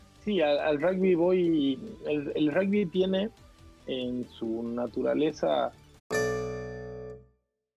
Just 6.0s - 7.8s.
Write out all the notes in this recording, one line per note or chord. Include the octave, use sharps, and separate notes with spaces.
B1 D4 D5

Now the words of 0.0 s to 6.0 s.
Sí, al, rugby voy, el, el, rugby tiene en su naturaleza